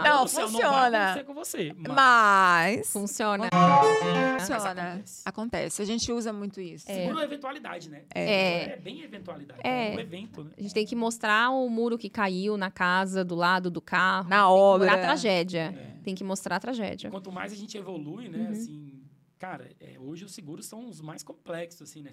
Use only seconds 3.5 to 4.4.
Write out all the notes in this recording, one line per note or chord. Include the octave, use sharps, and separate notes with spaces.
F3
C#3
A4
F3
C4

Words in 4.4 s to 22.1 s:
Funciona. Acontece. acontece. A gente usa muito isso. É. Seguro é eventualidade, né? É. É bem eventualidade. É. é um evento, né? A gente tem que mostrar o muro que caiu na casa, do lado do carro. Na obra. a tragédia. É. Tem que mostrar a tragédia. Quanto mais a gente evolui, né? Uhum. Assim, Cara, é, hoje os seguros são os mais complexos, assim, né?